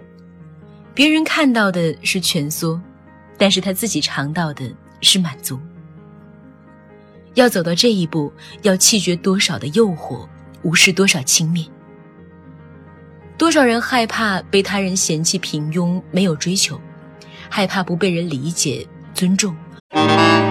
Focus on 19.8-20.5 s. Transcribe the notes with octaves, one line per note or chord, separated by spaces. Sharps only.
A2 D#3 G3 D#4
D#3
E3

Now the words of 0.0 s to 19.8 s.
别人看到的是蜷缩，但是他自己尝到的是满足。要走到这一步，要弃绝多少的诱惑，无视多少轻蔑。多少人害怕被他人嫌弃平庸没有追求，害怕不被人理解尊重，